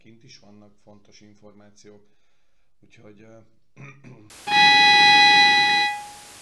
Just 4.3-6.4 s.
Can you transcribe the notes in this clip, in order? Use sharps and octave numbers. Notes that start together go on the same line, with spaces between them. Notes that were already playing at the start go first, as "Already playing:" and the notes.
G#5 B6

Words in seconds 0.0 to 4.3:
kint is vannak fontos információk. Úgyhogy